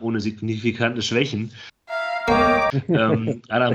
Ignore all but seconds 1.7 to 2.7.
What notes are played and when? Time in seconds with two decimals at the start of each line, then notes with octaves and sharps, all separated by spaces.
1.89 E5 F5 A#5
2.28 A#3 C#5 D#5 G5 A#5 D6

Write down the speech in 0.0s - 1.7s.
ohne signifikante Schwächen,